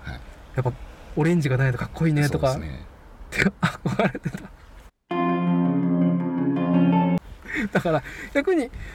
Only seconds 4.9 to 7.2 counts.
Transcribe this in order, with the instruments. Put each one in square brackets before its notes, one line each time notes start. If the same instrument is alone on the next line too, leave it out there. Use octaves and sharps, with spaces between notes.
[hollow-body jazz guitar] F2 F4
F3
F2
C#3
F2
F3
F2
C#3
F2 F4
F3 C#4
F2 A4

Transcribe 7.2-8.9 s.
だから逆に